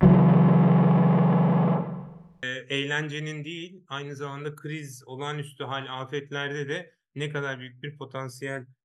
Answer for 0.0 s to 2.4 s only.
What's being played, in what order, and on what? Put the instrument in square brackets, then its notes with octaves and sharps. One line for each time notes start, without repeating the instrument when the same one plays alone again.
[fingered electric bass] C#3 E3 F#3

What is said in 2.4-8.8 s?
eğlencenin değil, aynı zamanda kriz, olağanüstü hal, afetlerde de ne kadar büyük bir potansiyel